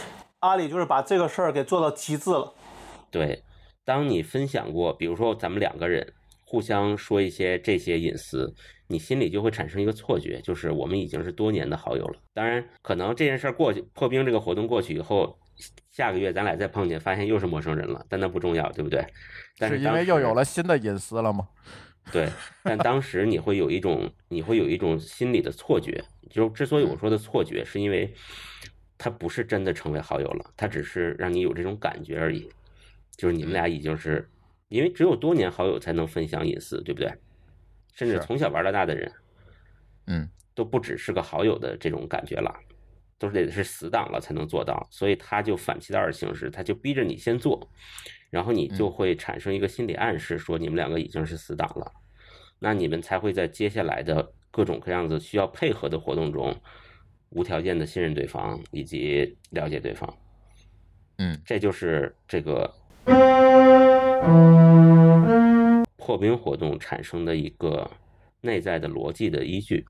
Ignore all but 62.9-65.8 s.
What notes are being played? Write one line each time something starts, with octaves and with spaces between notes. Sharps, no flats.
C4
E3
A#3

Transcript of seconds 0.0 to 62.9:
阿里就是把这个事儿给做到极致了。对，当你分享过，比如说咱们两个人互相说一些这些隐私，你心里就会产生一个错觉，就是我们已经是多年的好友了。当然，可能这件事儿过去，破冰这个活动过去以后，下个月咱俩再碰见，发现又是陌生人了，但那不重要，对不对？但是因为又有了新的隐私了吗？对，但当时你会有一种，你会有一种心理的错觉。就之所以我说的错觉，是因为他不是真的成为好友了，他只是让你有这种感觉而已。就是你们俩已经是，因为只有多年好友才能分享隐私，对不对？甚至从小玩到大的人嗯都不只是个好友的这种感觉了，都是得是死党了才能做到。所以他就反其道而行之，他就逼着你先做，然后你就会产生一个心理暗示，说你们两个已经是死党了。那你们才会在接下来的各种各样子需要配合的活动中，无条件的信任对方以及了解对方。嗯这就是这个